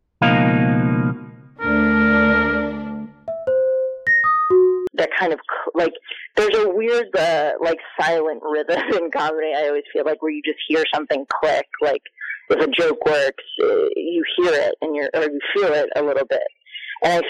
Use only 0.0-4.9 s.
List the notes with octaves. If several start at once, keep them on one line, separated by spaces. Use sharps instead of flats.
C#2 B2 F3 A#3 D#4 F5
D2 D4 A#4
E5
C5
A#6
D#6
F#4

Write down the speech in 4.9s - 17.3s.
that kind of like there's a weird uh, like silent rhythm in comedy. I always feel like where you just hear something click, like if a joke works, uh, you hear it and you're or you feel it a little bit. And I